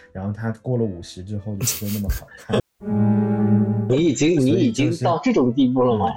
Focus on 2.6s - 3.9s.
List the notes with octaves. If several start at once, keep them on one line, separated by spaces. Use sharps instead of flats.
A2 G3 G#3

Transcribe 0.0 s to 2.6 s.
然后他过了五十之后就不会那么好看。